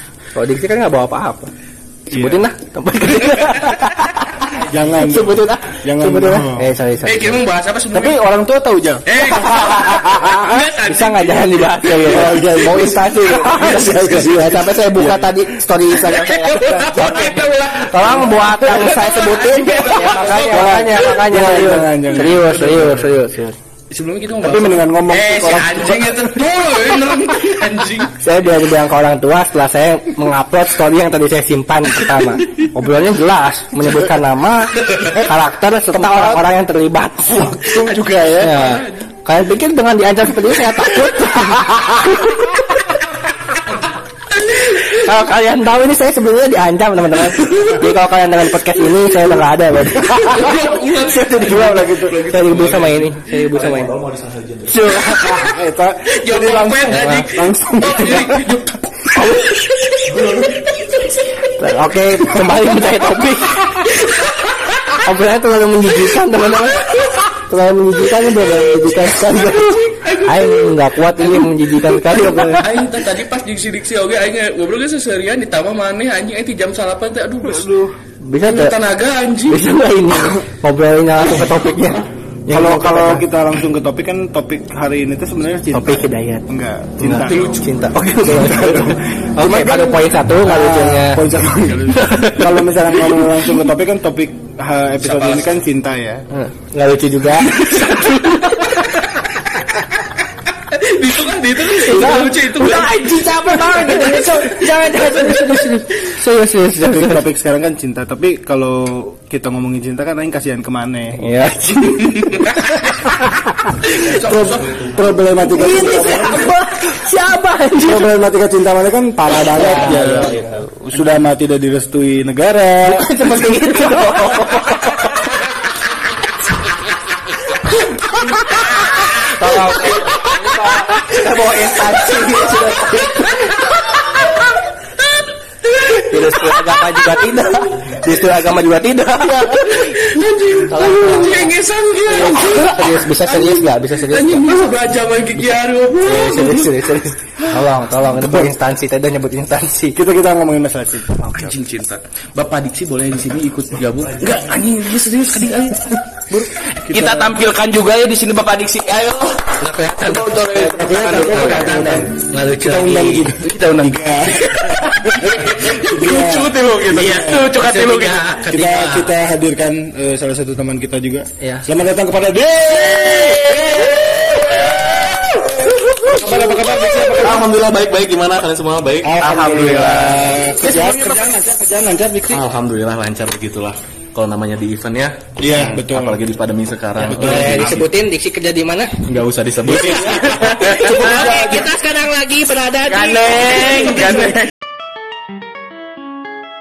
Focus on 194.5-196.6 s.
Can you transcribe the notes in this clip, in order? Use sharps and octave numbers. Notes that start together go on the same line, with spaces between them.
D5
E5
A4
A#5
G3
A#4
C#5
E4
C#4
G#4
E5